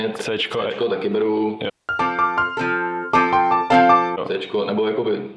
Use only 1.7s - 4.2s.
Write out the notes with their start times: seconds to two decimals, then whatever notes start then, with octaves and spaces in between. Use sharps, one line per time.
1.89 F6
1.99 F3 C4 A4 A5 D6
2.19 A5 D6
2.38 C6 F6
2.57 F3 C4 A4
3.13 F3 C4 A4 A5 D6
3.33 G5 C6
3.51 A5 D6
3.70 F3 C4 A4 F5 A5
3.89 A5 D6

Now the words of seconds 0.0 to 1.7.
Cčko, Cčko taky beru.